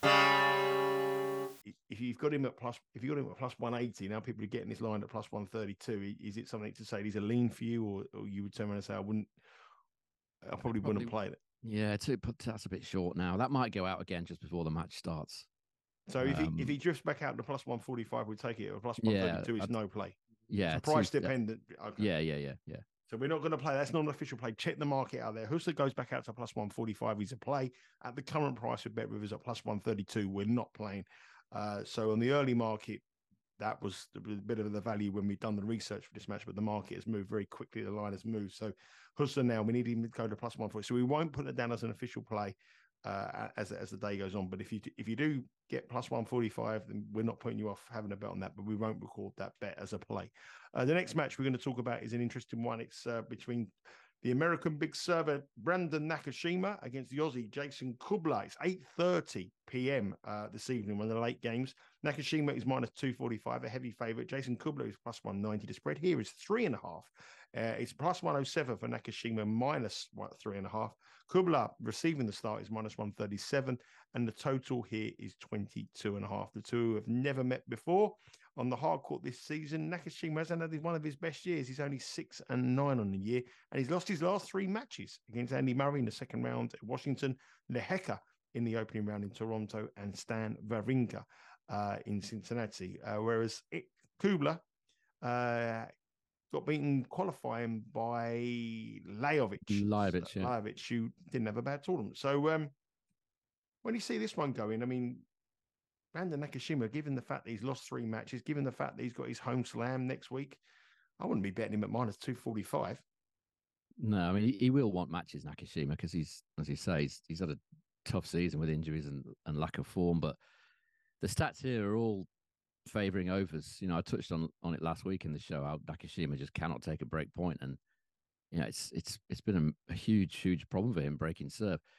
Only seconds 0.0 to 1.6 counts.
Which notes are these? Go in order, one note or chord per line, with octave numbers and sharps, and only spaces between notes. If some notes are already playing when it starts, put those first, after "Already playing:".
C#3 G3 G#3